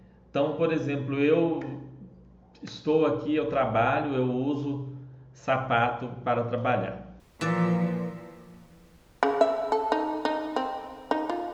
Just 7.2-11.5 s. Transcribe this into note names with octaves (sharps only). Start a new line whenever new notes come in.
A#2 E3 F3 D5
C#3
E5
A4
D#4
D#4
C4
D#4
F4